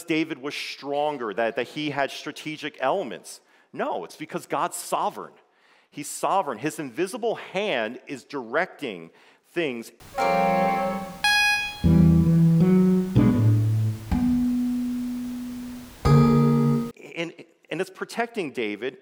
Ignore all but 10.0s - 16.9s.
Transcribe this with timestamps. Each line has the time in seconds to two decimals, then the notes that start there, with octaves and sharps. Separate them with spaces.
10.18 F3 G3 C4 G4 A4 A#4 C#5 F5
11.24 G#5
11.84 E2 E3 G3
12.26 E3
12.60 F#3
13.15 A#1 B2 G#3 D4
13.35 A2
14.11 B3
16.05 A#1 D3 G#4 D6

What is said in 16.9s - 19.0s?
and, and it's protecting David,